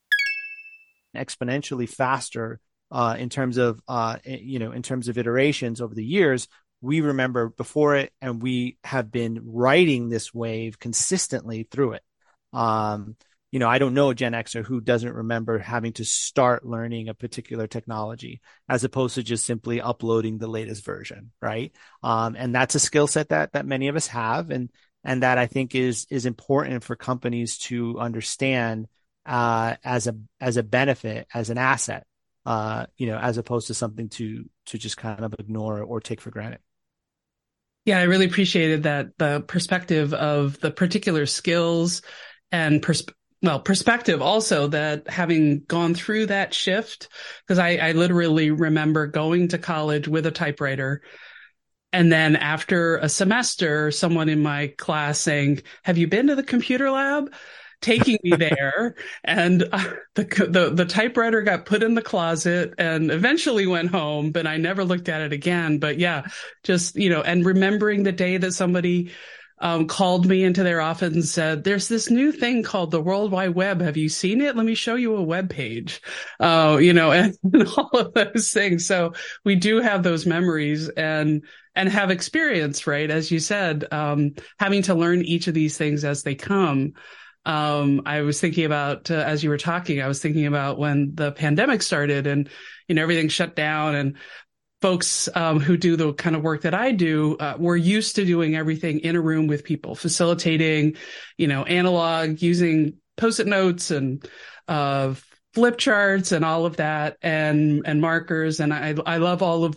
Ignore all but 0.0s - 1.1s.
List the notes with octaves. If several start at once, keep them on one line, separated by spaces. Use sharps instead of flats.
G#6
C#7
E7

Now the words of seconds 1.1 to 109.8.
exponentially faster uh, in terms of uh, you know in terms of iterations over the years we remember before it and we have been riding this wave consistently through it. Um, you know i don't know a gen xer who doesn't remember having to start learning a particular technology as opposed to just simply uploading the latest version right? Um, and that's a skill set that that many of us have. And and that i think is is important for companies to understand uh, as a as a benefit as an asset uh, you know, as opposed to something to to just kind of ignore or take for granted. Yeah, I really appreciated that the perspective of the particular skills and pers- well, perspective also that having gone through that shift, because I, I literally remember going to college with a typewriter and then after a semester, someone in my class saying, have you been to the computer lab? taking me there and uh, the, the the typewriter got put in the closet and eventually went home but I never looked at it again but yeah just you know and remembering the day that somebody um, called me into their office and said, "There's this new thing called the World Wide Web. Have you seen it? Let me show you a web page." Uh, you know, and, and all of those things. So we do have those memories and and have experience, right? As you said, um, having to learn each of these things as they come um, I was thinking about, uh, as you were talking, I was thinking about when the pandemic started and, you know, everything shut down and folks um, who do the kind of work that I do uh, were used to doing everything in a room with people, facilitating, you know, analog, using post-it notes and uh, flip charts and all of that, and and markers, and I I love all of